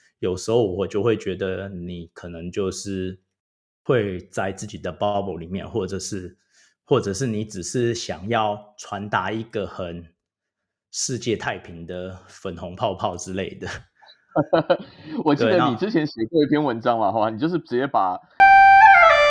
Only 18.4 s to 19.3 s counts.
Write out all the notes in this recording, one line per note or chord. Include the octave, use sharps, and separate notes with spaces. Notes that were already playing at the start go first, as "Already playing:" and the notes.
Already playing: G5
A5
G5
F5
E5
D5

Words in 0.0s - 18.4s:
有时候我就会觉得你可能就是 会在自己的 bubble 里面，或者是 或者是你只是想要传达一个很世界太平的粉红泡泡之类的。我记得你之前写过一篇文章嘛，好吧，你就是直接把。